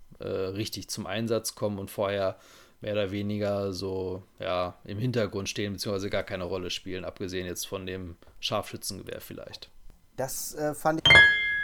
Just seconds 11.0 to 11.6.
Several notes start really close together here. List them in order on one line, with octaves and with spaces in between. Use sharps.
G7 C7 G#6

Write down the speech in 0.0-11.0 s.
äh, richtig zum Einsatz kommen und vorher mehr oder weniger so ja, im Hintergrund stehen, beziehungsweise gar keine Rolle spielen, abgesehen jetzt von dem Scharfschützengewehr vielleicht. Das äh, fand